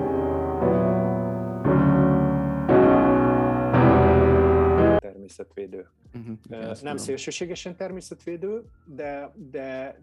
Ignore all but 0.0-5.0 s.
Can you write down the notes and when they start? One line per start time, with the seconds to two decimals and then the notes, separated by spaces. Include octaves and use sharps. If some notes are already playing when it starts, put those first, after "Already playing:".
Already playing: E2 C3 D#3 G#3 C#4
0.61 A#2 F#3 B3 E4
1.64 D2 C#3 F#3
2.69 B1 B2 G#3 C#4 F#4
3.73 E1 E2 C3 E3 G3
4.78 E3 G#3